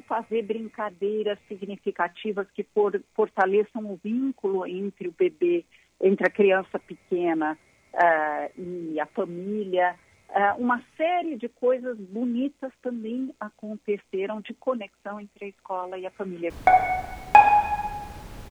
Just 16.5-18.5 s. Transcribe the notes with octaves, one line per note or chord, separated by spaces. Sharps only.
F#5
G#5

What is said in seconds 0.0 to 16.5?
fazer brincadeiras significativas que for, fortaleçam o vínculo entre o bebê, entre a criança pequena uh, e a família. Uh, uma série de coisas bonitas também aconteceram de conexão entre a escola e a família.